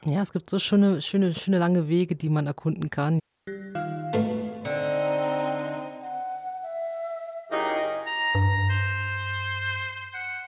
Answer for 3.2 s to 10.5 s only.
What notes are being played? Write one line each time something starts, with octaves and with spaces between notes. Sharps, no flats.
G3
D#3 F4 F5
G#2 B2 A3
D3 C4 D#4
F#5
E5
F#2 C#3 D#4 E4 G4 G#4 A#4
A#5
G2 A#5
C5
F#5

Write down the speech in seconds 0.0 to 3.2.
Ja, es gibt so schöne, schöne, schöne lange Wege, die man erkunden kann.